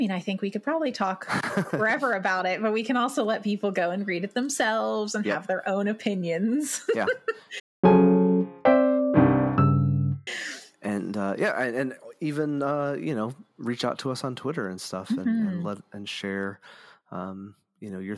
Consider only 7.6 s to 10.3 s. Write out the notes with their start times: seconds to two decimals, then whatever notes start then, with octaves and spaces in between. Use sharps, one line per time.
7.84 C#3 F3 F#3 C#4 A4 G#5
8.65 C4 C5 D5 E5 G5
9.14 C2 G2 D#3
9.58 G2 C#3 E6